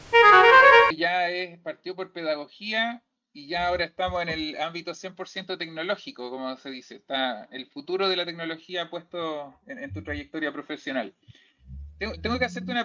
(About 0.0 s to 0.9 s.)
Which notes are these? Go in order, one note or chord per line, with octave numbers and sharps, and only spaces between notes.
A#4
G#4
F#4
A#4
C5
C#5
A#4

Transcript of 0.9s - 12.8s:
ya es partió por pedagogía y ya ahora estamos en el ámbito 100% tecnológico, como se dice. Está el futuro de la tecnología puesto en, tu trayectoria profesional. Tengo, tengo, que hacerte una